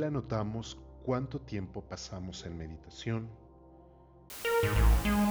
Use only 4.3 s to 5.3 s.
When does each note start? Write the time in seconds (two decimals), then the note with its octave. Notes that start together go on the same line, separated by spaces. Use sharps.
4.45 A#4
4.63 G#2
4.76 A1
5.05 G#3